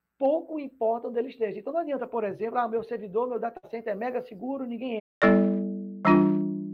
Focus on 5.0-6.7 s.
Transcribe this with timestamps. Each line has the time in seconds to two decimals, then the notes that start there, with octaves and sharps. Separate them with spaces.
5.22 G3 B3 E4 A4 D5
6.05 E3 G3 D4 F4